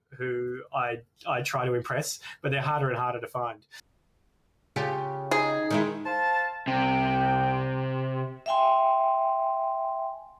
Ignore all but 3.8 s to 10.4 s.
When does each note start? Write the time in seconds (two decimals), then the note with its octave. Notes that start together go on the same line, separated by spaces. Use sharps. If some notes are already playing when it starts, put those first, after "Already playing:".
4.76 C#3 F4 G4
5.31 D#4 G#4
5.71 D#3 G#3 E4
6.05 C5 F5 A5
6.68 C2 C3 G5
8.46 E5 F5 G5 G#5 C6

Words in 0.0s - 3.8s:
who I I try to impress, but they're harder and harder to find.